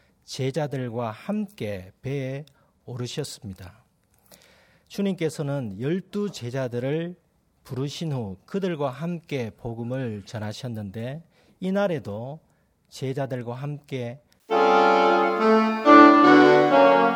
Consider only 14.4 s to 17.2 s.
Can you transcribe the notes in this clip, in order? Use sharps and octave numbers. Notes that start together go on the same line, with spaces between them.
G3 C4 C#4 F4 G#4 A4
A3
A2 D4
D3 B3 F#4
F#3 A#3 C#4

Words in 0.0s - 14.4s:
제자들과 함께 배에 오르셨습니다. 주님께서는 열두 제자들을 부르신 후 그들과 함께 복음을 전하셨는데 이날에도 제자들과 함께